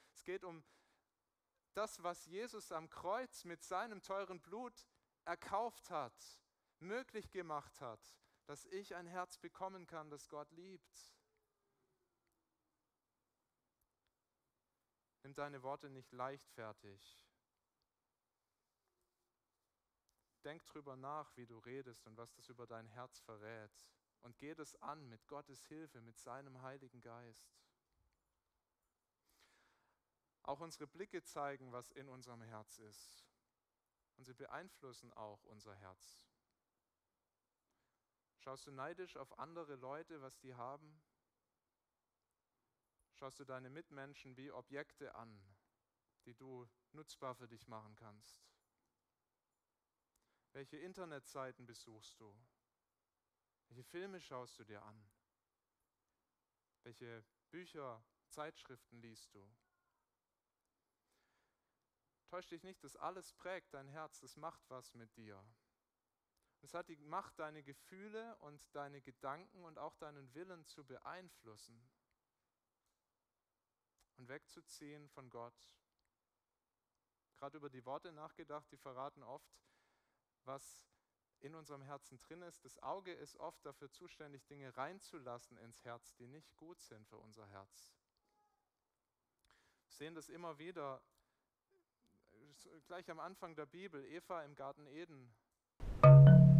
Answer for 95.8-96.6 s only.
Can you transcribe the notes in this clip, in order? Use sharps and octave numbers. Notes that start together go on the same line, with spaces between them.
C#3 D#5
F3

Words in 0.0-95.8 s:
Es geht um das, was Jesus am Kreuz mit seinem teuren Blut erkauft hat, möglich gemacht hat, dass ich ein Herz bekommen kann, das Gott liebt. Nimm deine Worte nicht leichtfertig. Denk drüber nach, wie du redest und was das über dein Herz verrät. Und geh das an mit Gottes Hilfe, mit seinem Heiligen Geist. Auch unsere Blicke zeigen, was in unserem Herz ist und sie beeinflussen auch unser Herz. Schaust du neidisch auf andere Leute, was die haben? Schaust du deine Mitmenschen wie Objekte an, die du nutzbar für dich machen kannst? Welche Internetseiten besuchst du? Welche Filme schaust du dir an? Welche Bücher, Zeitschriften liest du? Täusch dich nicht, das alles prägt dein Herz, das macht was mit dir. Es hat die Macht, deine Gefühle und deine Gedanken und auch deinen Willen zu beeinflussen und wegzuziehen von Gott. Gerade über die Worte nachgedacht, die verraten oft, was in unserem Herzen drin ist. Das Auge ist oft dafür zuständig, Dinge reinzulassen ins Herz, die nicht gut sind für unser Herz. Wir sehen das immer wieder gleich am Anfang der Bibel, Eva im Garten Eden